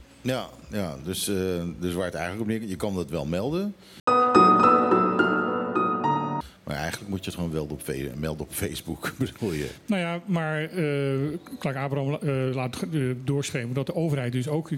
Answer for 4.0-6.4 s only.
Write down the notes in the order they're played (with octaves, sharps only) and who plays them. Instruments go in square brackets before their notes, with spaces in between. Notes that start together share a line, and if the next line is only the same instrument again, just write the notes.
[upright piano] B3 D#6
F#3 D#6
D#6
B3 E6
F#3 E6
F#3 F6
B3
F#3 D#6
D3 A#5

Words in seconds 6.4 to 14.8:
Maar eigenlijk moet je het gewoon melden op, melden op Facebook, bedoel je? Nou ja, maar eh Clark Abraham eh, laat eh, doorschemeren dat de overheid dus ook